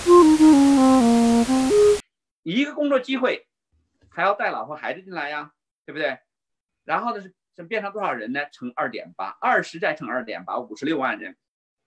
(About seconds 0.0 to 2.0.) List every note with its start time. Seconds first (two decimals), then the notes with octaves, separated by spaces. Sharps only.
0.07 F4
0.22 D#4
0.39 D#4
0.53 C#4
0.77 C4
1.01 A#3
1.47 C4
1.70 G#4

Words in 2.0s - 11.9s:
一个工作机会还要带老婆孩子进来呀，对不对？然后呢是。变成多少人呢？乘二点八，二十再乘二点八，五十六万人。